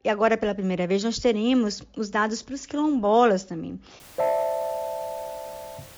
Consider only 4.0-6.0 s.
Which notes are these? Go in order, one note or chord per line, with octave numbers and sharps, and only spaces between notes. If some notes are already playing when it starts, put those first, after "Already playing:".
C5 D5 E5 A5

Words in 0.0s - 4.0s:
E agora, pela primeira vez, nós teremos os dados para os quilombolas também,